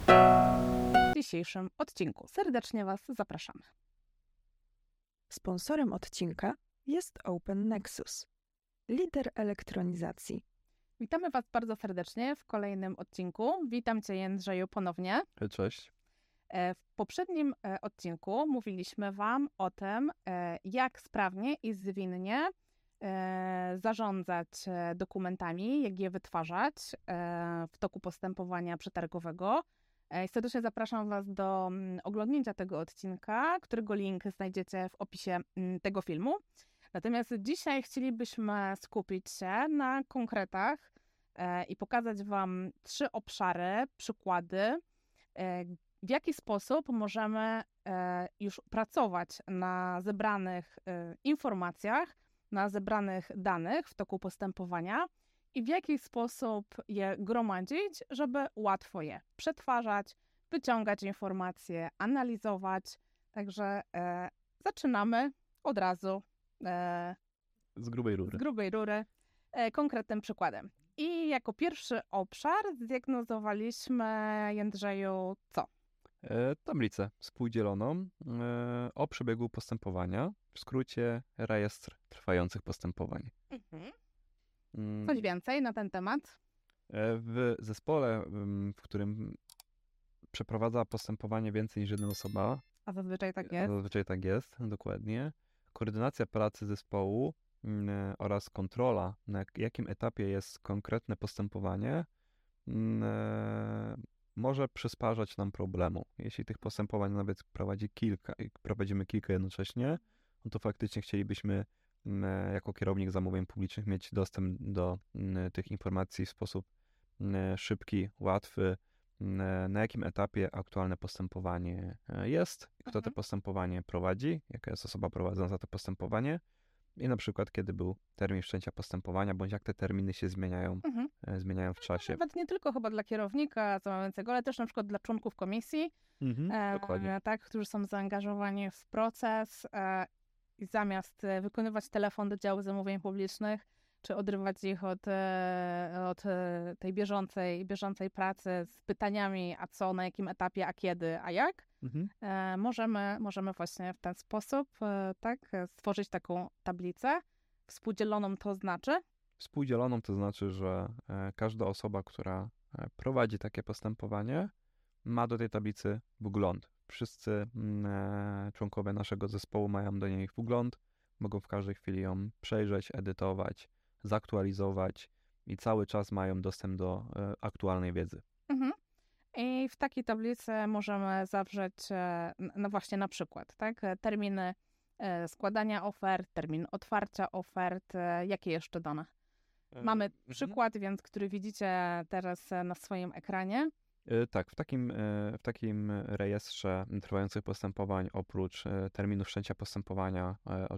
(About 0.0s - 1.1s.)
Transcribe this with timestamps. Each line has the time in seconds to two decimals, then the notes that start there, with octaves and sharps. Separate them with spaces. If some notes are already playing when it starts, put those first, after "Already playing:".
0.08 B2 F#3 E5
0.94 F#5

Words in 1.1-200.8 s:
dzisiejszym odcinku. Serdecznie Was zapraszamy. Sponsorem odcinka jest Open Nexus, lider elektronizacji. Witamy Was bardzo serdecznie w kolejnym odcinku. Witam Cię, Jędrzeju, ponownie. Cześć. E, w poprzednim e, odcinku mówiliśmy Wam o tym, jak sprawnie i zwinnie zarządzać dokumentami, jak je wytwarzać w toku postępowania przetargowego E, serdecznie zapraszam Was do mm, oglądnięcia tego odcinka, którego link znajdziecie w opisie mm, tego filmu. Natomiast dzisiaj chcielibyśmy skupić się na konkretach e, i pokazać Wam trzy obszary, przykłady, e, w jaki sposób możemy już pracować na zebranych informacjach, na zebranych danych w toku postępowania i w jaki sposób je gromadzić, żeby łatwo je przetwarzać, wyciągać informacje, analizować. Także e, zaczynamy od razu e, z grubej rury. Z grubej rury e, konkretnym przykładem. I jako pierwszy obszar zdiagnozowaliśmy, Jędrzeju, co? E, tablicę współdzieloną e, o przebiegu postępowania, w skrócie rejestr trwających postępowań. Mhm. Mm. Coś więcej na ten temat? E, w zespole, w którym przeprowadza postępowanie więcej niż jedna osoba. A zazwyczaj tak jest. Zazwyczaj tak jest, dokładnie. Koordynacja pracy zespołu mm, e, oraz kontrola, na jakim etapie jest konkretne postępowanie, mm, e, może przysparzać nam problemu. Jeśli tych postępowań nawet prowadzi kilka, prowadzimy kilka jednocześnie, no to faktycznie chcielibyśmy jako kierownik zamówień publicznych mieć dostęp do tych informacji w sposób szybki, łatwy, na jakim etapie aktualne postępowanie e, jest, kto mhm. to postępowanie prowadzi, jaka jest osoba prowadząca to postępowanie i na przykład kiedy był termin wszczęcia postępowania, bądź jak te terminy się zmieniają, mhm. E, zmieniają w czasie. Nawet nie tylko chyba dla kierownika zamawiającego, ale też na przykład dla członków komisji, mhm, e, tak, którzy są zaangażowani w proces e, i zamiast e, wykonywać telefon do działu zamówień publicznych, czy odrywać ich od, e, od e, tej bieżącej, bieżącej pracy z pytaniami, a co, na jakim etapie, a kiedy, a jak, mhm. możemy, możemy właśnie w ten sposób tak, stworzyć taką tablicę. Współdzieloną to znaczy? Współdzieloną to znaczy, że każda osoba, która prowadzi takie postępowanie, ma do tej tablicy wgląd wszyscy mm, e, członkowie naszego zespołu mają do niej wgląd, mogą w każdej chwili ją przejrzeć, edytować, zaktualizować i cały czas mają dostęp do e, aktualnej wiedzy. Mhm. I w takiej tablicy możemy zawrzeć, e, no właśnie na przykład, tak, terminy składania ofert, termin otwarcia ofert, jakie jeszcze dane? Mamy mhm. przykład, więc który widzicie teraz na swoim ekranie. E, tak, w takim, e, w takim rejestrze trwających postępowań, oprócz e, terminu wszczęcia postępowania, o